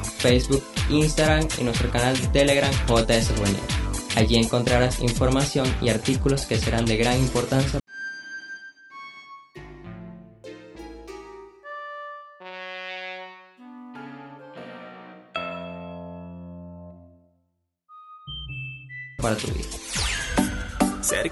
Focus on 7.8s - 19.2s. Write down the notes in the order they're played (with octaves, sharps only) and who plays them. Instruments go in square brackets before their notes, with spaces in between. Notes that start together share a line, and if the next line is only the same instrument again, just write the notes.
[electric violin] G6
C#6
[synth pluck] G#1 D3 F4 F#4 A#6
A2 F3
D#4 F4 A4 C5
A1 E4 A#4 G#5
F#4 G4 G#5 A#5 D6 D#6
[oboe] D5
[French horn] F#3
[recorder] B3 [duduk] D4
[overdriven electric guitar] C#3 [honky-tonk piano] A4 G#5 F6
[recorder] C5
[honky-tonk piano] F1 B2 A#3 [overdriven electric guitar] F#3 D#4
[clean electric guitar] F2 E5
[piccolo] D#6
[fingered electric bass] B1 D3 [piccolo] G7
[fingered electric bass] C3 D4 [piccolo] E7
[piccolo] B6